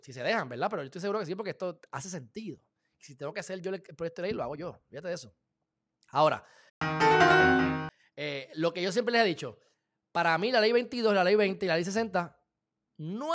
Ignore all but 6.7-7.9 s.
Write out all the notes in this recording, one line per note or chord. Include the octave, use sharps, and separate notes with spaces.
D#3
D#3 A4
F#4
D#3 F4
F#4
F2
D#3